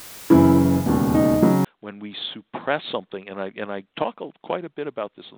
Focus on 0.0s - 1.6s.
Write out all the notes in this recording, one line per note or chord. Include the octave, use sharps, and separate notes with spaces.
F#1 F#2 C#3 E3 E4
E1 D#2 C#3
D#4
C#3 F#3